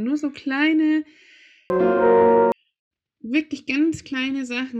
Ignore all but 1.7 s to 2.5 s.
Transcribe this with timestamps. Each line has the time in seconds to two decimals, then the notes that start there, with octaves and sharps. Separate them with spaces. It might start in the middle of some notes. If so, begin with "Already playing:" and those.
Already playing: F#3 C5
1.79 A#3 F4
2.00 F#3 A#4
2.21 A#3 F4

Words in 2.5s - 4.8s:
wirklich ganz kleine Sachen.